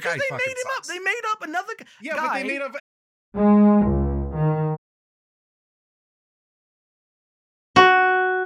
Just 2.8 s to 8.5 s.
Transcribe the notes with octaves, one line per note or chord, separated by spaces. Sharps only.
G#3
C#2
D#3
F#4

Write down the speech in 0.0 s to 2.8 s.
Because they made him up. They made up another guy. yeah, but they made up.